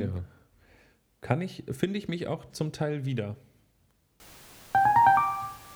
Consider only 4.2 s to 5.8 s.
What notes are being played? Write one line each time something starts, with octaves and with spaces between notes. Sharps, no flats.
G5
G#5
A#5
G5
D6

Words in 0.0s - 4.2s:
Ähm, kann ich, finde ich mich auch zum Teil wieder.